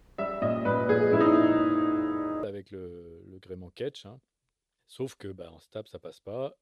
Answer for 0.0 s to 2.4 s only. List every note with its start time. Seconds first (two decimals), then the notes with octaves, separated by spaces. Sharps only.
0.18 G3 E5
0.42 A#2 D#5
0.65 A#2 B4
0.89 A#2 G#4
1.12 A#2 E4
1.20 D#4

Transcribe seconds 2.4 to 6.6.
avec le, gréement Ketch. Hein. Sauf que bah, en stab, ça passe pas.